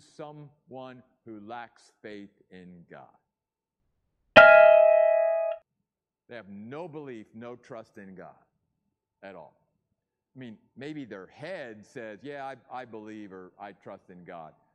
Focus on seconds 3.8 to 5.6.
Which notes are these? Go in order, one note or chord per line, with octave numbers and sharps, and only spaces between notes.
D#5 E5 G#5 F6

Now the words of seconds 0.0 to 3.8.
someone who lacks faith in God.